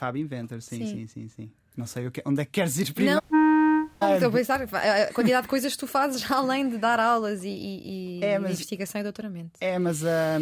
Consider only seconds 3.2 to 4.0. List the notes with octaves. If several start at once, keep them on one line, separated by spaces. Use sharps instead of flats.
D#4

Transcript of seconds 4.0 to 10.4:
Não, estou a pensar a quantidade de coisas que tu fazes além de dar aulas e, e- É, mas- investigação e doutoramento. É, mas hum,